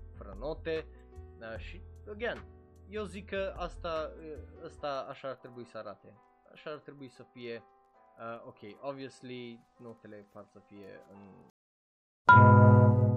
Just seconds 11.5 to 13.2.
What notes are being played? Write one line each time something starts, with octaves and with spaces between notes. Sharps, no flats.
G#2 B2 B5 F6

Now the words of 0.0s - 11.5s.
fără note uh, și again, eu zic că asta, asta așa ar trebui să arate. Așa ar trebui să fie. Uh, ok, obviously notele par să fie în,